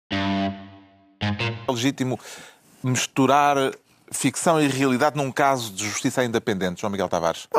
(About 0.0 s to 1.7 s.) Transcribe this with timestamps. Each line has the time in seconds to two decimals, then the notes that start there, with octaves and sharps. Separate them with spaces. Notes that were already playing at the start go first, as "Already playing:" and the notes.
0.12 G2
1.22 G#2
1.40 A#2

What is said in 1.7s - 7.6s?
legítimo misturar ficção e realidade num caso de justiça independente, João Miguel Tavares?